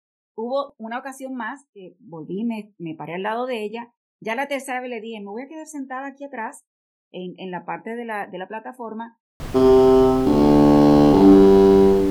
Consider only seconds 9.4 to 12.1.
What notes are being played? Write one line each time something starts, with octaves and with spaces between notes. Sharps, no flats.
C3
D2
G2